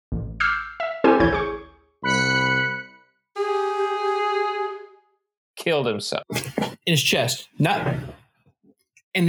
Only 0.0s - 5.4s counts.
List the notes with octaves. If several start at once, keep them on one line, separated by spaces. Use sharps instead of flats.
A1
D6 E6 F6 G6 C7
E5
C4 E4 G4 A4 C5 G#5
A1 D2 E4 C#5 G6 G#6
G#4 C#6
C2 B5 F#6 C#7
G4 G#4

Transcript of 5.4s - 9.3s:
killed himself. in his chest. Not. And